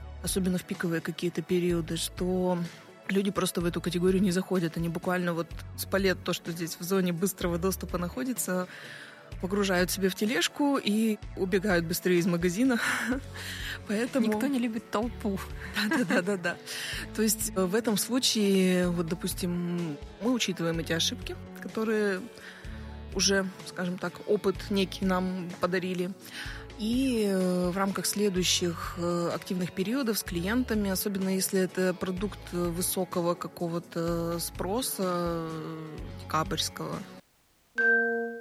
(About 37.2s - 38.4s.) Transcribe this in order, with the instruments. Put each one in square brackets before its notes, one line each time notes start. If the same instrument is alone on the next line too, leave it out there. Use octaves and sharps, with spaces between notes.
[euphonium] A#3 [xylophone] G6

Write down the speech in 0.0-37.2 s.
особенно в пиковые какие-то периоды, что люди просто в эту категорию не заходят. Они буквально вот с то, что здесь в зоне быстрого доступа находится, погружают себе в тележку и убегают быстрее из магазина. Поэтому... Никто не любит толпу. Да-да-да. То есть э, в этом случае, вот, допустим, мы учитываем эти ошибки, которые уже, скажем так, опыт некий нам подарили. И э, в рамках следующих э, активных периодов с клиентами, особенно если это продукт высокого какого-то спроса, декабрьского,